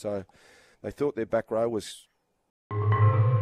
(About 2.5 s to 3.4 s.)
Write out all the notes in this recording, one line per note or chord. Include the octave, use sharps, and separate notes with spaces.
G#2
A2
G#2
C3
B2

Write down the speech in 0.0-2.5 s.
So they thought their back row was